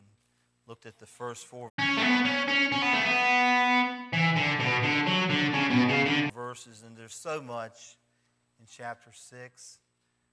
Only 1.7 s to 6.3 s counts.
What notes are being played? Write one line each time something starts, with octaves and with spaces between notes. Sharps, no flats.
C#4
A3
B3
C#4
C#4
C#4
B3
A3
B3
E3
D3
B2
D3
F#3
D3
C#3
B2
C#3
D3